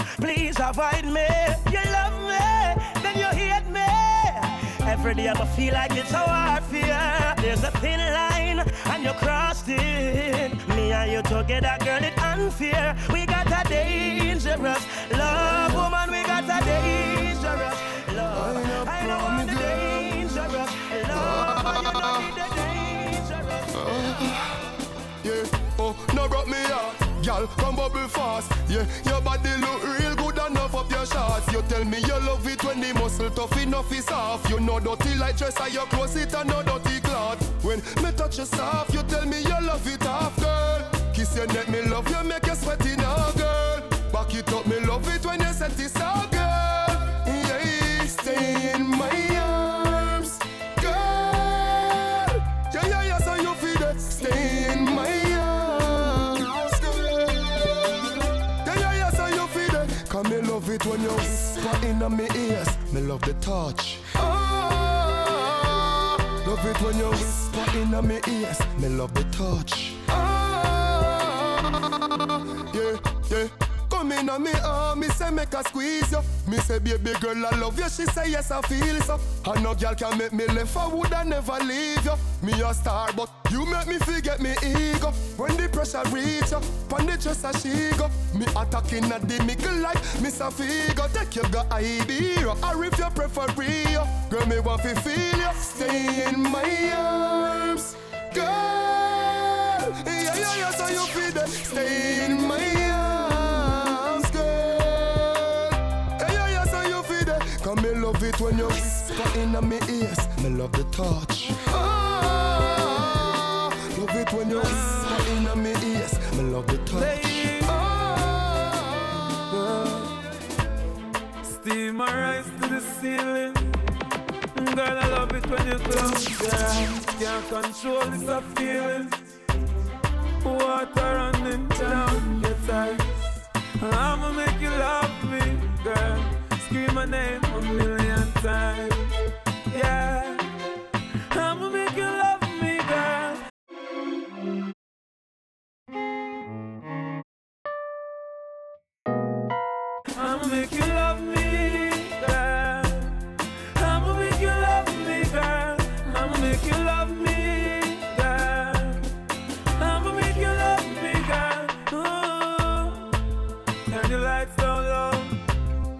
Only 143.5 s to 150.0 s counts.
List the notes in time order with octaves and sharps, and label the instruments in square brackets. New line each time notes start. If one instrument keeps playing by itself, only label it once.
[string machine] C#4 E4 F4 C5 C#6
G3 F4 E5
[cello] C4 G#4
A2
D#3 C#4
[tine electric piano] D5
B2 G#3 A#3 B3 G#4 D#5
B4 F5 A#5 B5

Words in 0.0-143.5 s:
Please avoid me. You love me, then you hate me. Every day I'ma feel like it's a warfare. There's a thin line, and you crossed it. Me and you together, girl, it's unfair. We got a dangerous love, woman. We got a dangerous love. I know I'm the dangerous love, but you the dangerous. yeah. Oh, no broke me heart. Girl, come bubble fast. Yeah, your body look real enough up your shots. You tell me you love it when the muscle tough enough is off. You know dirty like dress or your clothes it and no dirty cloth. When me touch you soft, you tell me you love it off, girl. Kiss your neck, me love you, make you sweaty now, girl. Back it up, me love it when you set it out, girl. Love the touch. Ah, love it when you whisper in my ears. Me love the touch. Come in me arm, me say make her squeeze you. Me say baby girl I love you, she say yes I feel so. And no girl can make me left, I would I never leave you. Me a star, but you make me forget me ego. When the pressure reach you, pon the dress as she go. Me attacking at the middle like Miss a Figo. Take you go idea, or if you prefer real. Girl me want to feel you, stay in my arms, girl. Yeah yeah yeah, so you feel that, stay in my when you whisper in my ears. Me love the touch. Ah, love it when you whisper in my ears. Me love the touch. Ah, Steam rise to the ceiling. Girl, I love it when you close your eyes. Can't control this feeling. Water running down your thighs. I'ma make you love me, girl. Scream my name a million times. Yeah. I'ma make you love me, girl.